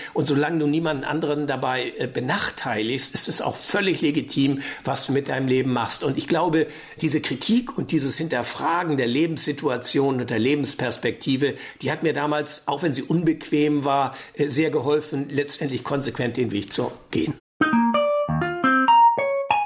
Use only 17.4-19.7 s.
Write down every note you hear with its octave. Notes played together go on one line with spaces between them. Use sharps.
D#4
A#3
D5
D#2
F4
C4
A#5
C#5
G#5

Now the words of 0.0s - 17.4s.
Und solange du niemanden anderen dabei äh, benachteiligst, ist es auch völlig legitim, was du mit deinem Leben machst. Und ich glaube, diese Kritik und dieses Hinterfragen der Lebenssituation und der Lebensperspektive, die hat mir damals, auch wenn sie sie unbequem war, äh, sehr geholfen, letztendlich konsequent den Weg zu gehen.